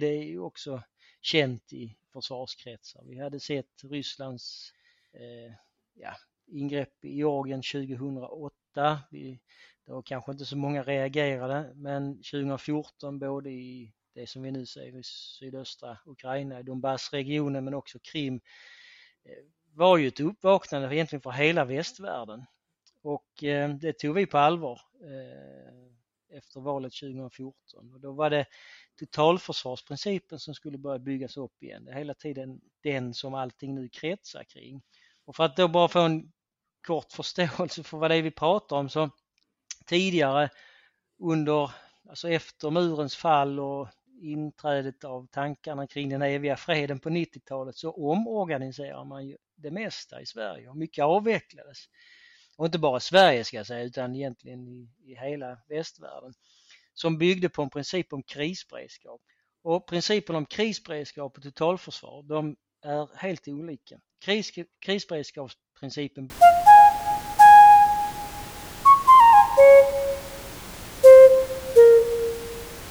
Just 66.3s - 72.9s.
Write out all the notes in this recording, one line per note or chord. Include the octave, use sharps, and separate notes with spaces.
F5
G#5
G#5
C#6
C6
A#5
G#5
C#5
C5
A#4